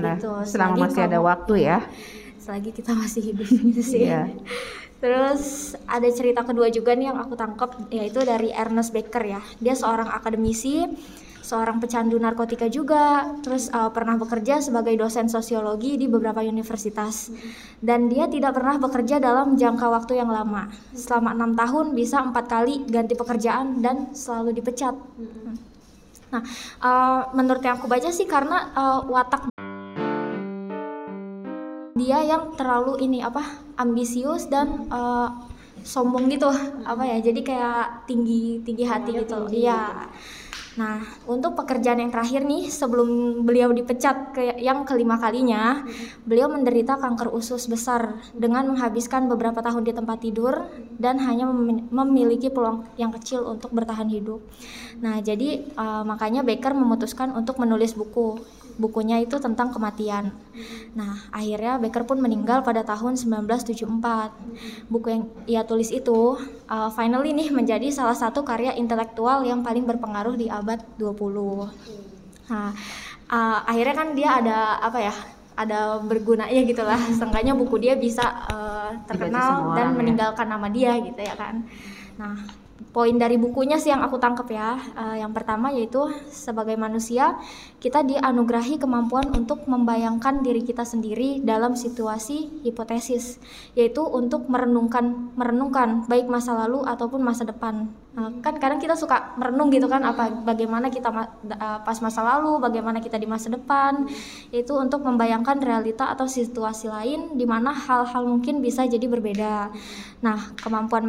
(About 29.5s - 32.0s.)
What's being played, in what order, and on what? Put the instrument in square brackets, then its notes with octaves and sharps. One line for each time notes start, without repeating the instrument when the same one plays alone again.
[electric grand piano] G2
D3 F3 A3 D4
G3
D4 A4 D#5
G3
C4 D#4